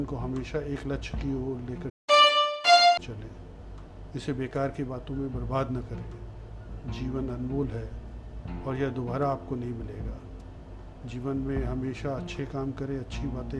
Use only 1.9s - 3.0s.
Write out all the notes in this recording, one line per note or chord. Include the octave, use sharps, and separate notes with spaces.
D5
F5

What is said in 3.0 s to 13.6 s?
चलें। इसे बेकार की बातों में बर्बाद न करें। जीवन अनमोल है और यह दोबारा आपको नहीं मिलेगा। जीवन में हमेशा अच्छे काम करें, अच्छी बातें